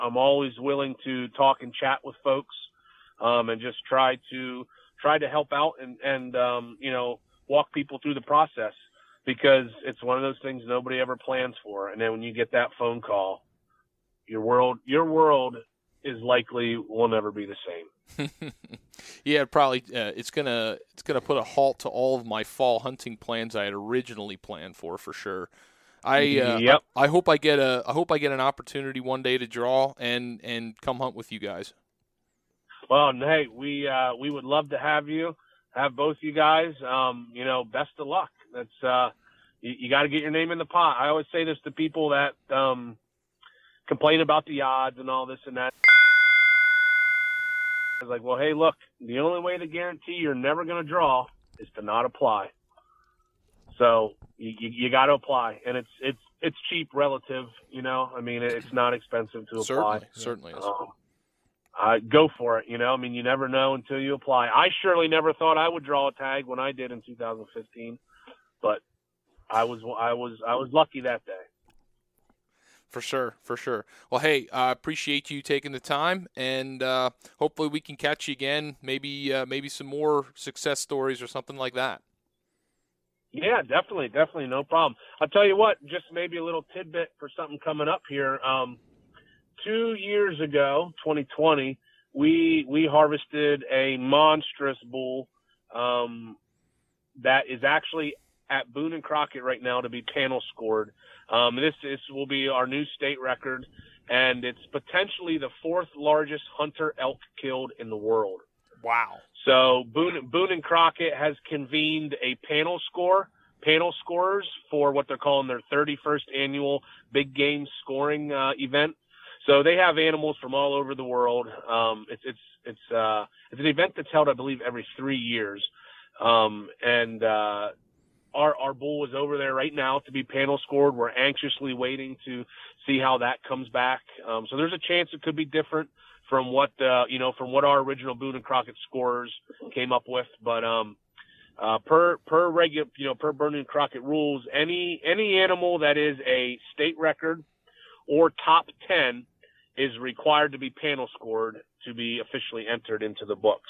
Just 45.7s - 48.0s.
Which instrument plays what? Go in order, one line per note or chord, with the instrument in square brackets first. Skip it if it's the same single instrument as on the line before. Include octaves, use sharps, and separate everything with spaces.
[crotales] F#6 C7